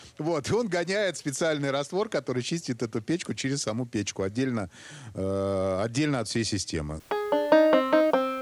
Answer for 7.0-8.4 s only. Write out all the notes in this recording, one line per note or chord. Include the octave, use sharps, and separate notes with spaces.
G#4
D4
D#4
C4
D#4
C4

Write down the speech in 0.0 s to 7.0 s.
Вот, и он гоняет специальный раствор, который чистит эту печку через саму печку, отдельно, э, отдельно от всей системы.